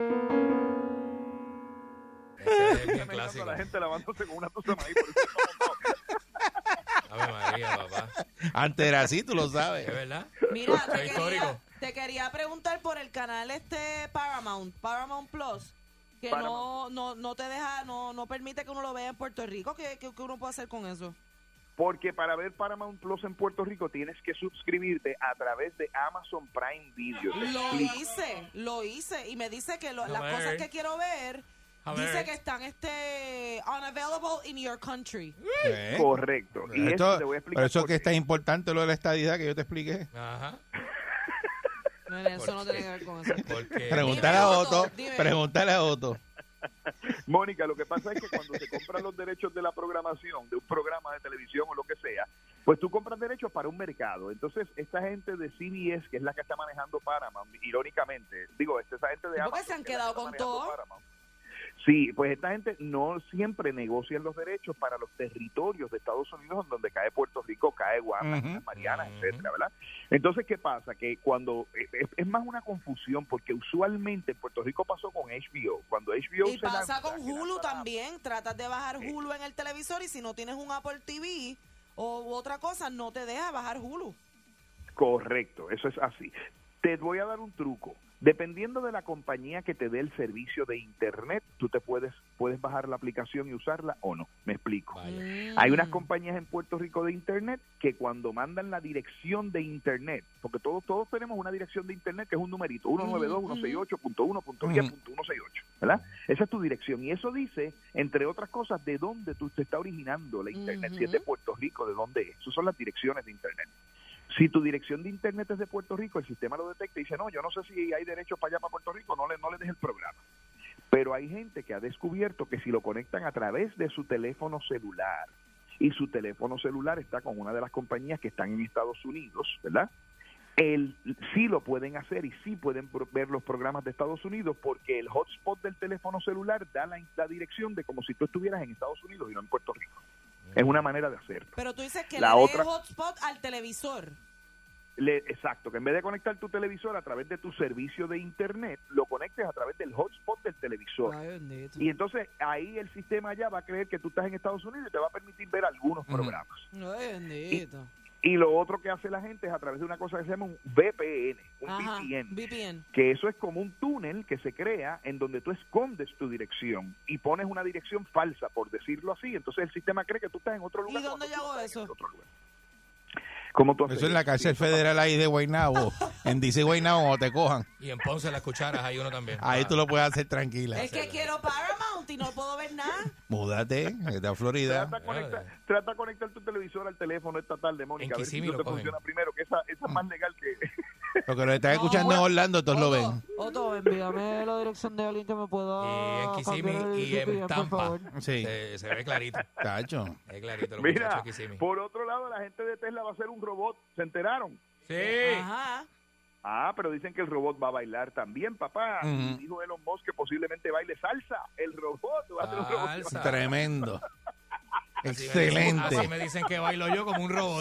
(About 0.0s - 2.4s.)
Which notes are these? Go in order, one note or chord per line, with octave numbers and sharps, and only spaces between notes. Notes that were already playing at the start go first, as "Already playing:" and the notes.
Already playing: A#3
B3
A#3 C#4
B3